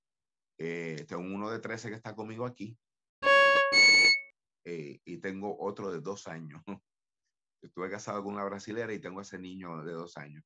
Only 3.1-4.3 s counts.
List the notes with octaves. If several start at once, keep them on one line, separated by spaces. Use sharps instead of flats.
C#5
C#7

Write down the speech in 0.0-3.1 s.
Eh, tengo uno de 13 que está conmigo aquí